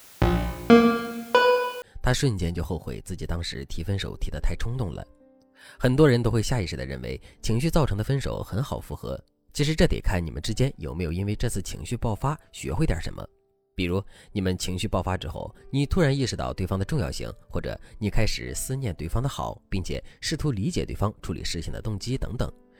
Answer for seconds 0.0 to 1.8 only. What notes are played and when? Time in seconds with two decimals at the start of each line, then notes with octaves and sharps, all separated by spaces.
0.22 A#1
0.70 A#3
1.35 B4